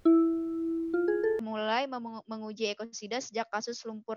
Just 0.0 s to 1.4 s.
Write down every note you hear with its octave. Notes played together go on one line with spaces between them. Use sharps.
E4
F4
G#4
A4